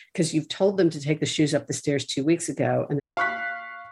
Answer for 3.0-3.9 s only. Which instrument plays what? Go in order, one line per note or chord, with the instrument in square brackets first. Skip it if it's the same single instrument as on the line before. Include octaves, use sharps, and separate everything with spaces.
[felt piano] F5 C#6 F#6 B6